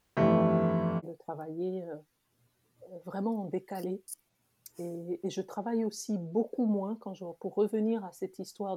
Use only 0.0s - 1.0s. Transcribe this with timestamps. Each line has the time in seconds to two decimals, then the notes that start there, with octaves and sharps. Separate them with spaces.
0.17 G1 F2 E3 G3 A3